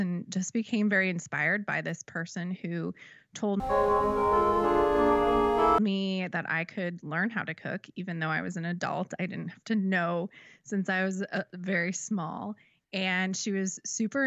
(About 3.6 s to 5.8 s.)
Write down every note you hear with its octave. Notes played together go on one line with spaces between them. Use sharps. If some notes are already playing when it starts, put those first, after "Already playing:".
Already playing: C4
G#3 C#5
G#3
A#4
F4 A4
D4 G#4
A#3
A#3
E4 A4